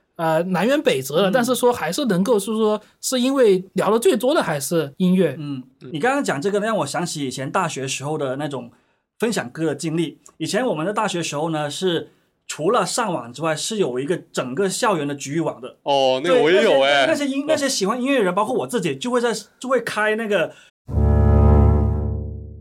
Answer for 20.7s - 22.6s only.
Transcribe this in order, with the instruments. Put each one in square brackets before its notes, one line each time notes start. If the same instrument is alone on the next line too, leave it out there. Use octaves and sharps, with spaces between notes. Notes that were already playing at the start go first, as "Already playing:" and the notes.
[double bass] D2 G#2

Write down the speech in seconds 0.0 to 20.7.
呃南辕北辙了，但是说还是能够是说是因为聊的最多的还是音乐，嗯，你刚刚讲这个呢，让我想起以前大学时候的那种分享歌的经历。以前我们的大学时候呢，是除了上网之外，是有一个整个校园的局域网的。哦，那个我也有哎、那些那些音那些喜欢音乐的人，包括我自己，就会在就会开那个